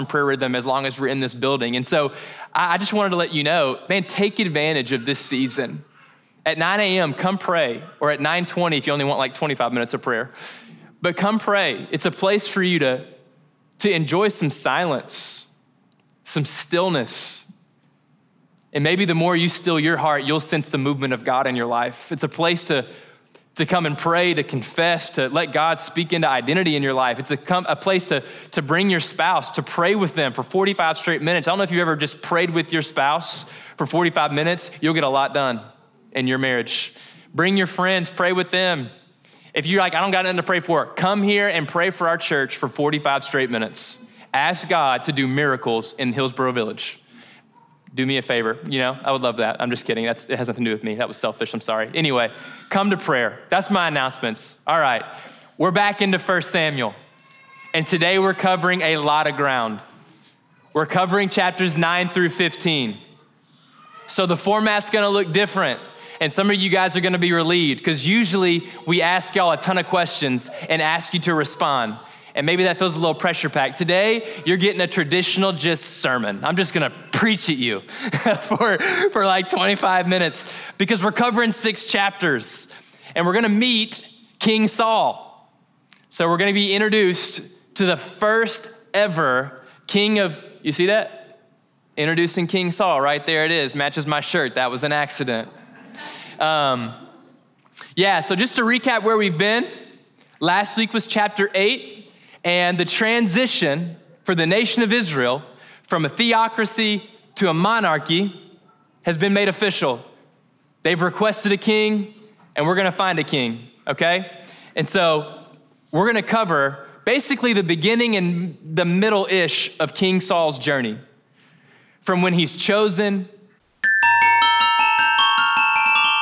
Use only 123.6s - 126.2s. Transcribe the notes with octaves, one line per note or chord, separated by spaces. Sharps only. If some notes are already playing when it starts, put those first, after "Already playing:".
G6 A6
A#5 A6
A#5 C#7
E6 G7
E6 F7
A5 E7
G6 F7
C#6 G7
F6 F7
A5 E7
A5 D7
E7
D6 F7
G7